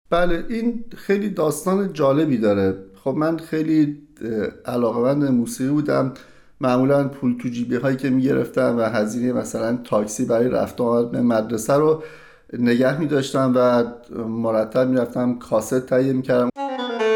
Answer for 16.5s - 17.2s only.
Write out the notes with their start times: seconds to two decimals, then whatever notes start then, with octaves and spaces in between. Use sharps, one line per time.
16.57 C#4
16.68 C4
16.78 B3
16.88 A#3
16.99 A3